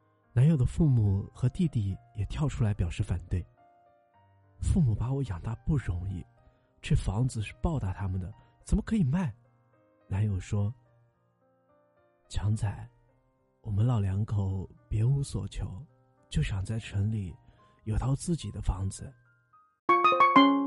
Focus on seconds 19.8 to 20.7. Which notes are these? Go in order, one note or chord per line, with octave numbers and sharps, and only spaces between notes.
F4 C#6
D#6
C5
C#6
C#4 C6